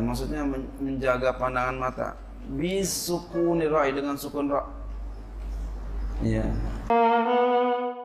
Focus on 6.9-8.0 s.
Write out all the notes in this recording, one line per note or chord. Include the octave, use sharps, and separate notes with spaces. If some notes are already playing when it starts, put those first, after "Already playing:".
Already playing: A#3
B3